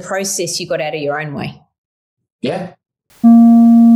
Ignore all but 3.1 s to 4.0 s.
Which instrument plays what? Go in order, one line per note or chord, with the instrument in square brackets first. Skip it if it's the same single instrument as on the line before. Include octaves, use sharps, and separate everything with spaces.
[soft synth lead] A#3